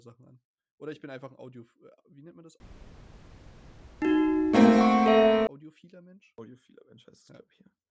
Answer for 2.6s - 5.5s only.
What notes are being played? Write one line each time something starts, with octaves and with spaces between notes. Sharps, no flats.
D#4 F#4
A3 A#3 C4
F#5 C#6
A4 E5